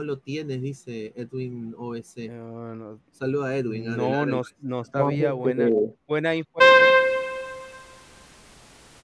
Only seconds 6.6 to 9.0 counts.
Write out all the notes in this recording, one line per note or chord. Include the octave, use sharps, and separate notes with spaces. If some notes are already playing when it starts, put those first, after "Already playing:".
Already playing: C5